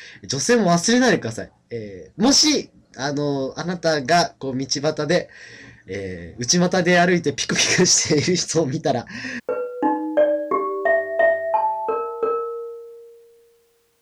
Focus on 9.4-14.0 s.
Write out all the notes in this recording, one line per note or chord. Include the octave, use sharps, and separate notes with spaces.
B4
D#4
D5
G4
E5
E5
A5
A#4
A#4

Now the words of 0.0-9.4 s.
女性も忘れないでください。えー、もし、あの、あなたが、こう、道端で、えー、内股で歩いてピクピクしている人を見たら、